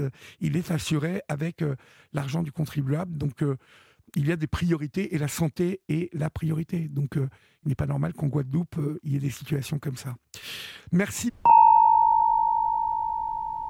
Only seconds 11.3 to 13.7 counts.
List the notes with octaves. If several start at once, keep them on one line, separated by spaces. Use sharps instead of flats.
A5 A#5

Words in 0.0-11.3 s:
euh, il est assuré avec euh, l'argent du contribuable. Donc il y a des priorités et la santé est la priorité. Donc il n'est pas normal qu'en Guadeloupe, il y ait des situations comme ça. Merci